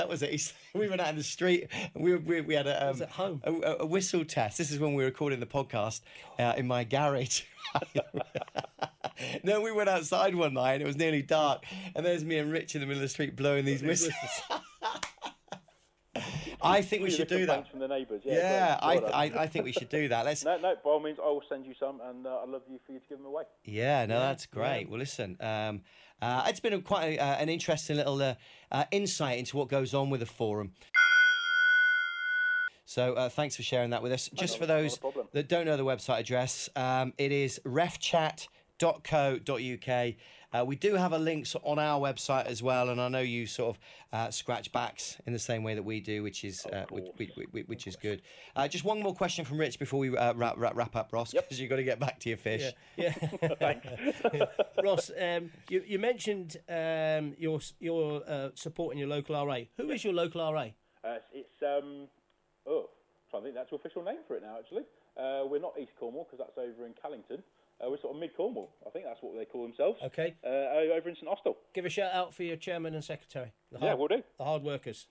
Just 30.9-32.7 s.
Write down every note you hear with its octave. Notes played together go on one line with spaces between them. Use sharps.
F6 F#6 C7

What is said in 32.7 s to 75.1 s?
So uh, thanks for sharing that with us. Just not- for those that don't know the website address, um, it is refchat.co.uk. Uh, we do have a link on our website as well, and I know you sort of uh, scratch backs in the same way that we do, which is uh, which, which, which, which is good. Uh, just one more question from Rich before we uh, wrap, wrap, wrap up, Ross, because you've got to get back to your fish. Yeah. yeah. Ross, um, you, you mentioned um, your your uh, supporting your local RA. Who is your local RA? Uh, it's um, oh, I'm trying to think that's the official name for it now. Actually, uh, we're not East Cornwall because that's over in Callington. Uh, we're sort of mid Cornwall. I think that's what they call themselves. Okay. Uh, over in St Austell. Give a shout out for your chairman and secretary. The Yeah, we'll do. The hard workers.